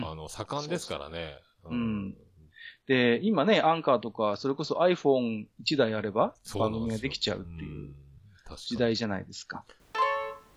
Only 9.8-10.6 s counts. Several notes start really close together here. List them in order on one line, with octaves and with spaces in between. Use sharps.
A4 C6 C#5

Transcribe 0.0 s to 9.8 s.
あの、盛んですからね。そうう。ん。で、今ね、アンカーとか、それこそ iPhone1 台あれば、番組ができちゃうっていう 時代じゃないですか。